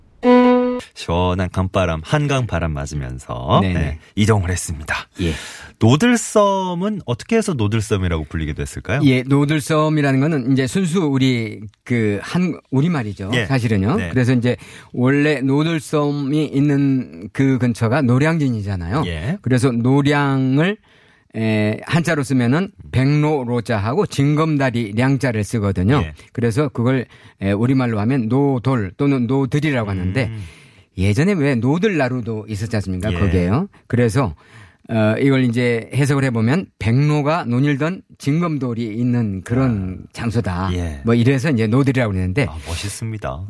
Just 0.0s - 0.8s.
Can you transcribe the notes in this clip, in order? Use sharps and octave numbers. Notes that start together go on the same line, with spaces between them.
B3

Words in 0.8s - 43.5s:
시원한 강바람, 한강 바람 맞으면서 네네. 네, 이동을 했습니다. 예. 노들섬은 어떻게 해서 노들섬이라고 불리게 됐을까요? 예, 노들섬이라는 거는 이제 순수 우리 그 한 우리 말이죠. 예. 사실은요. 네. 그래서 이제 원래 노들섬이 있는 그 근처가 노량진이잖아요. 예. 그래서 노량을 에, 한자로 쓰면은 백로로자하고 징검다리 량자를 쓰거든요. 예. 그래서 그걸 에, 우리말로 하면 노돌 또는 노들이라고 하는데 음. 예전에 왜 노들 나루도 있었지 않습니까? 예. 거기에요. 그래서 어, 이걸 이제 해석을 해보면 백로가 노닐던 징검돌이 있는 그런 장소다. 예. 뭐 이래서 이제 노들이라고 그러는데 아, 멋있습니다.